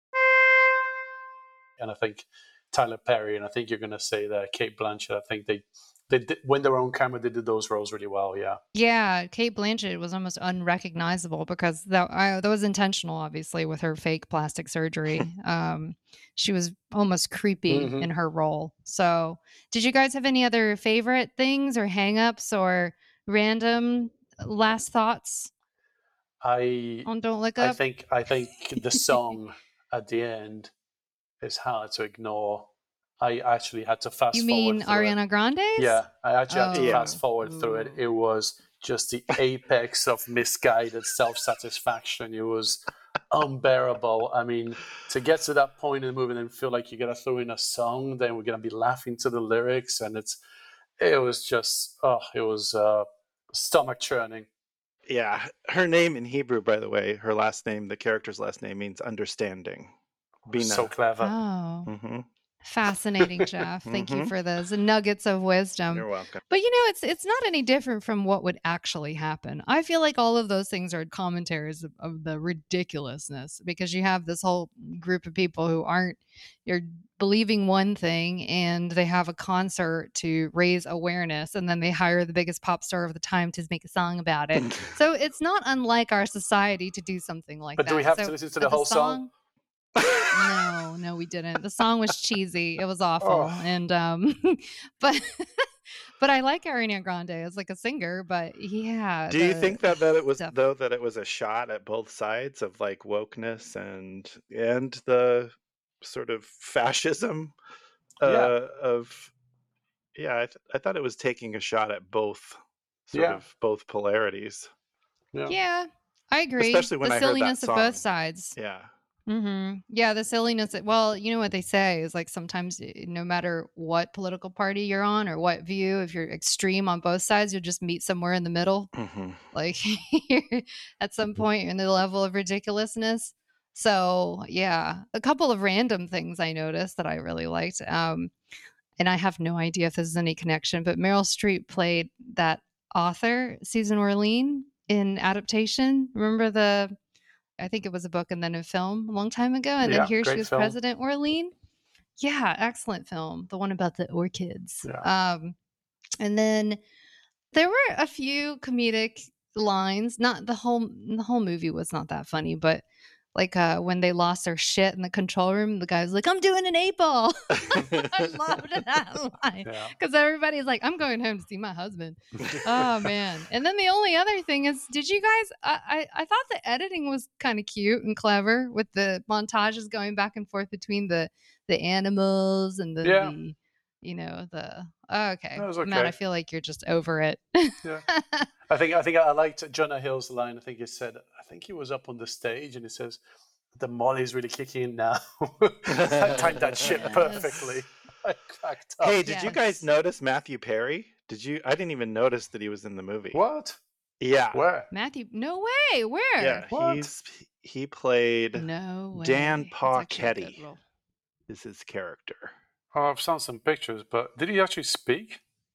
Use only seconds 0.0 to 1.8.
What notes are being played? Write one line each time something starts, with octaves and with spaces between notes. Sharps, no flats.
C5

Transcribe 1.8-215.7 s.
And I think Tyler Perry, and I think you're going to say that Cate Blanchett, I think they, they did, when they were on camera, they did those roles really well. Yeah. Yeah, Cate Blanchett was almost unrecognizable because that I, that was intentional, obviously, with her fake plastic surgery. um, she was almost creepy Mhm. in her role. So, did you guys have any other favorite things or hangups or random last thoughts I on Don't Look up. I think I think the song at the end is hard to ignore. I actually had to fast you forward. mean through it. Ariana Grande's? Yeah, I actually had to Oh. fast forward through it. It was just the apex of misguided self satisfaction. It was unbearable. I mean, to get to that point in the movie and feel like you're gonna throw in a song, then we're gonna be laughing to the lyrics, and it's it was just oh, it was uh, stomach churning. Yeah, her name in Hebrew, by the way, her last name, the character's last name means understanding. Bina. So clever. Oh, hmm fascinating, Jeff. Thank you Mhm. for those nuggets of wisdom. You're welcome. But you know, it's it's not any different from what would actually happen. I feel like all of those things are commentaries of, of the ridiculousness because you have this whole group of people who aren't you're believing one thing and they have a concert to raise awareness and then they hire the biggest pop star of the time to make a song about it. so it's not unlike our society to do something like But that. But do we have So, to listen to but the whole song? No, no, we didn't. The song was cheesy. It was awful. Oh. And um but but I like Ariana Grande as like a singer, but yeah. Do you think that that it was stuff- though that it was a shot at both sides of like wokeness and and the sort of fascism uh, Yeah. of yeah I, th- I thought it was taking a shot at both sort Yeah. of both polarities Yeah. Yeah, I agree. Especially when the I heard that silliness of both song. sides. yeah hmm Yeah, the silliness. Well, you know what they say is like sometimes, eh, no matter what political party you're on or what view, if you're extreme on both sides, you'll just meet somewhere in the middle. hmm Like at some point, you're in the level of ridiculousness. So yeah, a couple of random things I noticed that I really liked. Um, and I have no idea if this is any connection, but Meryl Streep played that author Susan Orlean in adaptation. Remember the? I think it was a book and then a film a long time ago, and Yeah, then here she was film. President Orlean. Yeah, excellent film. The one about the orchids. Um, and then there were a few comedic lines. Not the whole the whole movie was not that funny, but like uh, when they lost their shit in the control room, the guy was like, "I'm doing an eight ball." I loved that line Yeah. because everybody's like, "I'm going home to see my husband." oh man! And then the only other thing is, did you guys? I I, I thought the editing was kind of cute and clever with the montages going back and forth between the the animals and the, Yeah. the you know the oh, okay. That was Matt, I feel like you're just over it. Yeah. I think I think I liked Jonah Hill's line. I think he said, I think he was up on the stage and he says, "The Molly's really kicking in now." I timed that shit Yes. perfectly. I cracked up. hey did you guys notice Matthew Perry did you I didn't even notice that he was in the movie what? yeah Where? Matthew, no way. Where? yeah What? he's he played No way. Dan That's actually Paquetti. is his character Oh, I've seen some pictures, but did he actually speak?